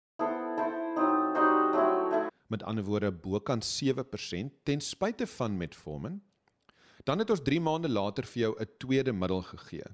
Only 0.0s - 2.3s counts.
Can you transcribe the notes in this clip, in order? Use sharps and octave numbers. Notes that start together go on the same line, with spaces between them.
B3 E4 A4 C5
E4 A4 C5
F#3 C4 D#4
G3 D#4 F#4 C5
F#3 A3 C4 E4
A3 E4 A4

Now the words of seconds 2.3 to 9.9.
met ander woorde bokant 7% ten spyte van metformin, dan het ons 3 maande later vir jou 'n tweede middel gegee.